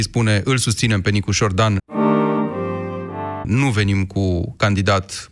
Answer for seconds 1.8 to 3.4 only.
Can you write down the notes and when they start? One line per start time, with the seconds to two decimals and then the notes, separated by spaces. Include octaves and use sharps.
1.90 D#3 A3 D4 G4 A#4
2.48 G2 F3 C4 G4 C5
3.07 G2 D3 A3